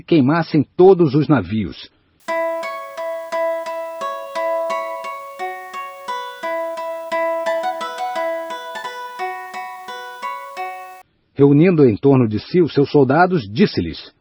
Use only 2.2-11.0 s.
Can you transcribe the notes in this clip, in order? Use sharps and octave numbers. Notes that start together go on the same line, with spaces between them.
E4
C#5 C#6
E4
E4
E4
C#5
E4
C#5 B5
C#5
F#4
C#5
B4 B5
E4
E4
E4
E4 A5
F#5
B4 E5
F#5
E4
B4
A5
B4 B5
F#4
F#4 B5
B4
C#5 B5
F#4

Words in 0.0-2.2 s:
queimassem todos os navios.